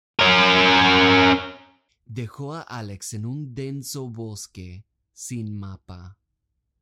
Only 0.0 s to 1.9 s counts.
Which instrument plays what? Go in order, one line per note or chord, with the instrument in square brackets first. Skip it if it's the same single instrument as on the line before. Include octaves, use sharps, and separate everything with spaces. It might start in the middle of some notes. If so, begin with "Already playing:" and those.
[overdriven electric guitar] C#4 A#4